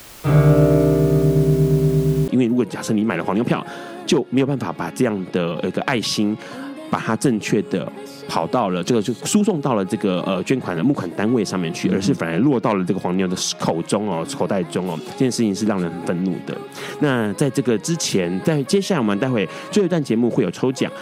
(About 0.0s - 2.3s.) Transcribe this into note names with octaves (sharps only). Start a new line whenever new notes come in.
C2 D3 D#3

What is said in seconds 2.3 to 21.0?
因为如果假设你买了黄牛票，就没有办法把这样的一个爱心，把它正确的跑到了这个就输送到了这个呃捐款的募款单位上面去，而是反而落到了这个黄牛的口中哦，口袋中哦，这件事情是让人很愤怒的。那在这个之前，在接下来我们待会最后一段节目会有抽奖。